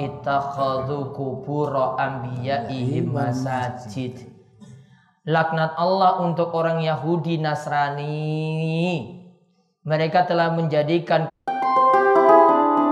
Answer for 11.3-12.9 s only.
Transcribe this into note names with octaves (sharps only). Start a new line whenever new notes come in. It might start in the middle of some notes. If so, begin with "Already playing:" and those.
G5
C6
C5
G4
E4
G#4
D4
D4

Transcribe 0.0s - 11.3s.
ittakhadhu kubur anbiya'ihim masajid. Laknat Allah untuk orang Yahudi Nasrani. Mereka telah menjadikan